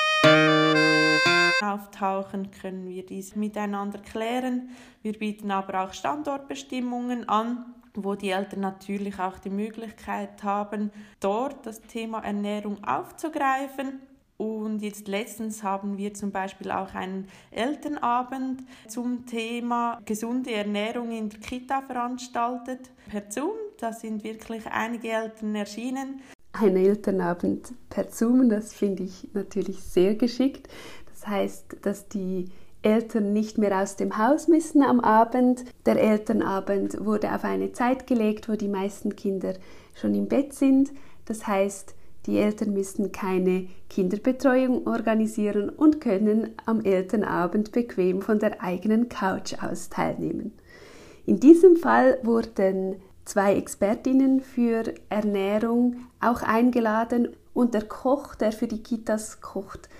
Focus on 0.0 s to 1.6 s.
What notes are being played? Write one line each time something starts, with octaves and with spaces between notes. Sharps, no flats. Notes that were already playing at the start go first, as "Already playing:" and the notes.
Already playing: D#5
D#3 D5
D#5
D5
C5
F3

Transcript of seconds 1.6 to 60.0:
auftauchen, können wir dies miteinander klären. Wir bieten aber auch Standortbestimmungen an wo die Eltern natürlich auch die Möglichkeit haben, dort das Thema Ernährung aufzugreifen und jetzt letztens haben wir zum Beispiel auch einen Elternabend zum Thema gesunde Ernährung in der Kita veranstaltet per Zoom. Da sind wirklich einige Eltern erschienen. Ein Elternabend per Zoom, das finde ich natürlich sehr geschickt. Das heißt, dass die Eltern nicht mehr aus dem Haus müssen am Abend. Der Elternabend wurde auf eine Zeit gelegt, wo die meisten Kinder schon im Bett sind. Das heißt, die Eltern müssen keine Kinderbetreuung organisieren und können am Elternabend bequem von der eigenen Couch aus teilnehmen. In diesem Fall wurden zwei Expertinnen für Ernährung auch eingeladen und der Koch, der für die Kitas kocht,